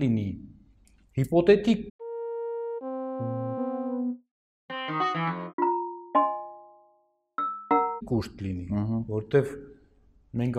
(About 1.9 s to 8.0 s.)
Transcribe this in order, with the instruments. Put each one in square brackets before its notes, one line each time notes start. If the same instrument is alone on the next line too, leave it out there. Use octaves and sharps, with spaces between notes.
[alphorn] A#4
C4
[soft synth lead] A#2
B3
[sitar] C4
D#3
F#4
E3
F2
[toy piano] F4 A#5
D#5 G#5 C6
E6
A#4 F#5 A#5 E6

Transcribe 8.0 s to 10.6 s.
կուշտ լինի, որտեվ մենք